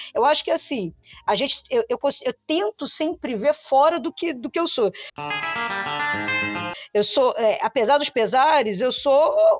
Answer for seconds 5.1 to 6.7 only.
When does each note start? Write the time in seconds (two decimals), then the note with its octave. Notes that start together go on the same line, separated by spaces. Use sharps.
5.18 D3
5.30 G#4
5.43 E4
5.56 A#3
5.70 G3
5.86 D3
5.99 D4
6.14 G#2
6.28 C5
6.42 G#2
6.55 F3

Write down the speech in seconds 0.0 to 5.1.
Eu acho que assim, a gente, eu, eu, eu tento sempre ver fora do que, do que eu sou.